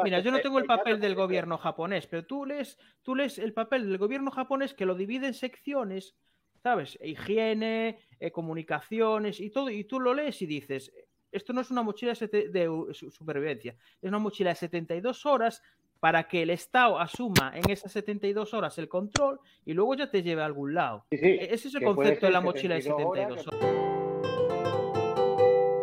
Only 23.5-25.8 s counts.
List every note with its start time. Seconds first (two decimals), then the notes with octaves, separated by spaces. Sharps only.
23.52 A4
23.61 E2 D3 F3 G4 B4
24.24 C5
24.37 B4
24.50 F4 A4
24.65 C5
24.72 G4 B4
24.94 F4 A4
25.16 G4 B4
25.38 G4 B4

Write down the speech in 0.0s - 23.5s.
Mira, yo no tengo el papel del gobierno japonés, pero tú lees, tú lees el papel del gobierno japonés que lo divide en secciones, ¿sabes? Higiene, eh, comunicaciones y todo, y tú lo lees y dices, esto no es una mochila de, supervivencia, es una mochila de 72 horas para que el Estado asuma en esas 72 horas el control y luego ya te lleve a algún lado. Sí, sí, E- Ese es el concepto de la mochila de 72 horas, 72 que